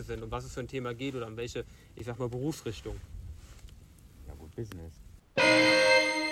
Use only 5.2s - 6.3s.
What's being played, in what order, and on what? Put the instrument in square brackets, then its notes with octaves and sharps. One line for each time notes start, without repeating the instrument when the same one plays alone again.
[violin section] D#4 C7 [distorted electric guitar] C5 B5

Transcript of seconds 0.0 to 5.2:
sind, um was es für ein Thema geht oder in welche, ich sag mal, Berufsrichtung. Ja gut, Business.